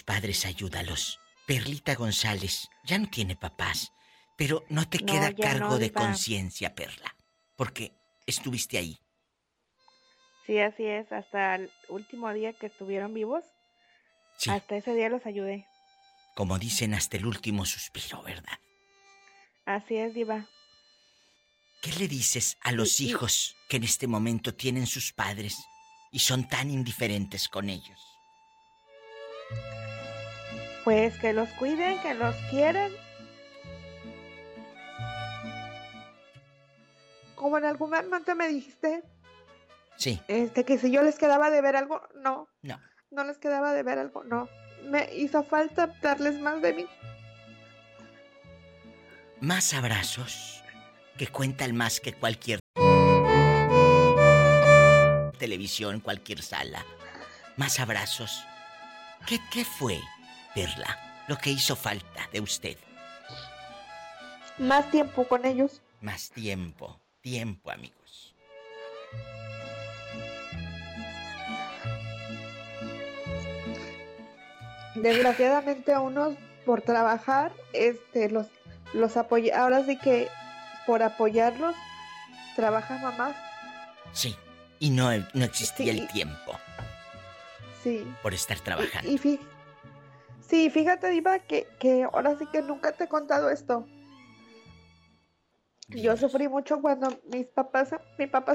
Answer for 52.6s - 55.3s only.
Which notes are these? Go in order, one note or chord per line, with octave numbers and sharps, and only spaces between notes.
F#2 D3 B4
D2 D3 A4
E2 D3 B4
D2 D3 D5
D2 D3 D5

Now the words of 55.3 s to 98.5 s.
televisión, cualquier sala. Más abrazos. ¿Qué, qué fue, Perla, lo que hizo falta de usted? Más tiempo con ellos. Más tiempo, tiempo, amigos. Desgraciadamente a unos por trabajar, este, los, los apoya, ahora sí que por apoyarlos, trabaja mamá, Sí, y no, no existía Sí. el tiempo sí. por estar trabajando. Y fí- sí, fíjate, Diva, que, que ahora sí que nunca te he contado esto. Yo sufrí mucho cuando mis papás, mi papá